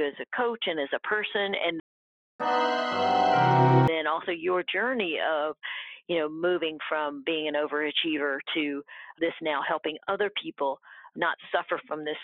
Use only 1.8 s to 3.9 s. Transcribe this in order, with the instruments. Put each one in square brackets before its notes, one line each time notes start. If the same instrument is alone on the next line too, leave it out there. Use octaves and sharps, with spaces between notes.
[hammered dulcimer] B3 D4 D#4 [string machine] E5 C6 F#6
[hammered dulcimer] G2 F#3 C5
[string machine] C3 E3 F#4 [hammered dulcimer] G4 A#4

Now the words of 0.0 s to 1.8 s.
as a coach and as a person, and